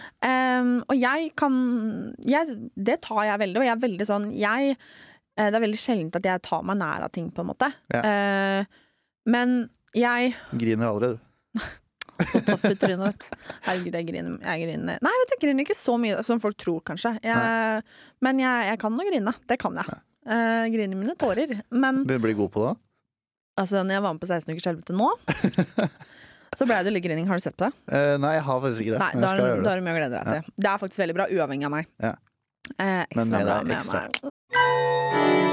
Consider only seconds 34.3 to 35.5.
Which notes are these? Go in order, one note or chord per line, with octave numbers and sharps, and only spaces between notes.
C#3 B4 A5 B5 G6 A#6 B6
D#3 F#3 D4 E4 G#4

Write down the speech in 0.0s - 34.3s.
Um, og jeg kan jeg, Det tar jeg veldig, og jeg er veldig sånn jeg, eh, Det er veldig sjeldent at jeg tar meg nær av ting, på en måte. Ja. Eh, men jeg Griner allerede. Så tøff i trynet, vet du. Herregud, jeg griner. Jeg griner. Nei, vet du, jeg griner ikke så mye som folk tror, kanskje. Jeg, men jeg, jeg kan nå grine. Det kan jeg. Uh, griner mine tårer. Men Vil du bli god på det? altså, når jeg var med på 16 ukers helvete nå, så ble det litt grining. Har du sett på det? Uh, nei, jeg har faktisk ikke det. Nei, men da jeg har du da har du mye å glede deg til. Det er faktisk veldig bra, uavhengig av meg. Ja. Eh, ekstra Men med bra med ekstra. meg.